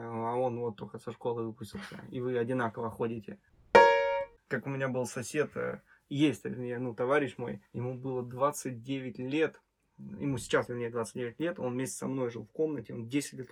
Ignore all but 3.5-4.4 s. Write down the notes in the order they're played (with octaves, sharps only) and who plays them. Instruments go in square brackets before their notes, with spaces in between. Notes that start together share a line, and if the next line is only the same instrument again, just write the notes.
[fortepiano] A#4 [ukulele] C#5